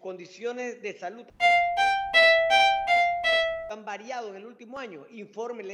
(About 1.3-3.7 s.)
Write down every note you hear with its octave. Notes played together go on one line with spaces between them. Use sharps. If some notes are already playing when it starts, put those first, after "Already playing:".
F5
G5
E5
G5
F5
E5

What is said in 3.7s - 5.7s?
han variado en el último año, infórmele